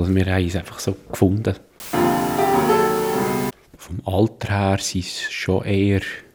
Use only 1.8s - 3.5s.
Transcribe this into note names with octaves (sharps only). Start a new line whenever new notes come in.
F1 D#2 D3 F3 F4
G4
D#2 D#3 F#3
A4
C#2 B2 G3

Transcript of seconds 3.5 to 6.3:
Vom Alter her sind es schon eher